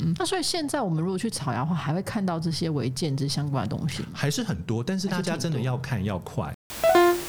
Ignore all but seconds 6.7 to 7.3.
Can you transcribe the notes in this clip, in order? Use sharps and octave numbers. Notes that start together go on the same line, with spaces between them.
E5
F#5
F4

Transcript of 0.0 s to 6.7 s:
那所以现在我们如果去草芽的话，还会看到这些违建之相关的东西吗？还是很多，但是大家真的要看要快。